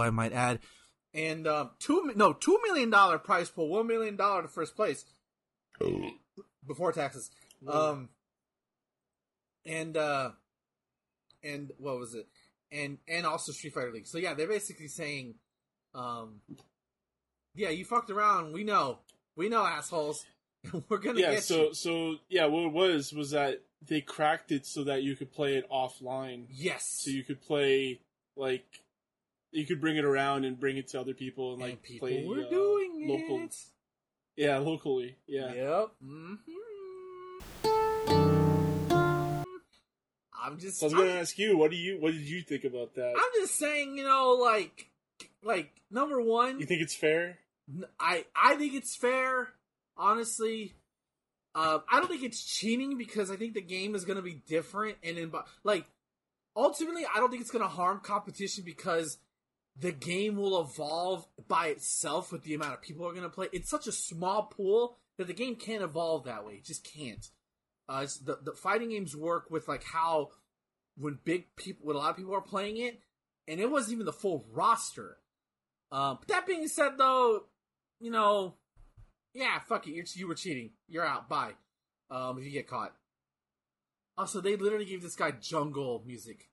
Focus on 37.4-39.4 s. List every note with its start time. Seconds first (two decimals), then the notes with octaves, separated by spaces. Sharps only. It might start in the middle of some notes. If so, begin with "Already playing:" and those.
37.64 A4
38.07 F#2 D#3 D4 A4
38.90 D3 F4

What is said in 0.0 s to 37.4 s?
I might add, and um, two no two million dollar price pool, one million dollar to first place before taxes. Um, and uh, and what was it? And and also Street Fighter League. So yeah, they're basically saying, um, yeah, you fucked around. We know, we know, assholes. We're gonna Yeah, get so you. so yeah, what it was was that they cracked it so that you could play it offline. Yes. So you could play like you could bring it around and bring it to other people and like and people play were uh, doing local. it. Yeah, locally. Yeah. Yep. Mm hmm